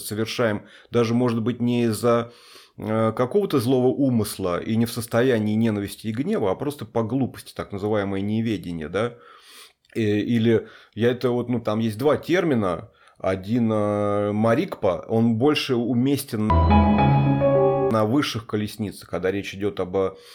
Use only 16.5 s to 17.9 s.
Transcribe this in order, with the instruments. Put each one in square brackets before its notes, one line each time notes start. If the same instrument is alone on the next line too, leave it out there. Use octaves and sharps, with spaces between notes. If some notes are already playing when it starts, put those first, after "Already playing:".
Already playing: [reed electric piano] E2 [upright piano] B5
[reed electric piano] G#3 [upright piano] G#5
[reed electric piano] C#3 [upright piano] G#5
[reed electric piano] C#4
[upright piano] C#5
[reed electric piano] G4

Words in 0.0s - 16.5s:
совершаем, даже, может быть, не из-за Э, какого-то злого умысла и не в состоянии ненависти и гнева, а просто по глупости, так называемое неведение, да, или я это вот, ну, там есть два термина, один э, Марикпа, он больше уместен